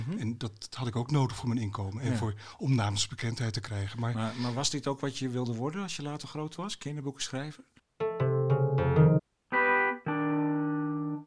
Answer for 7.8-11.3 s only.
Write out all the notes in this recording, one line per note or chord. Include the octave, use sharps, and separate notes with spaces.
A3
C3
C#3
F2
D#3
B3 G4 B4
D#3 D4